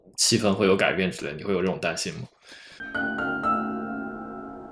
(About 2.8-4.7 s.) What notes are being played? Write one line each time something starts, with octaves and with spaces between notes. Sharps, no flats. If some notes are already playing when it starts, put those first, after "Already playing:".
Already playing: G6
F#6
F6
E6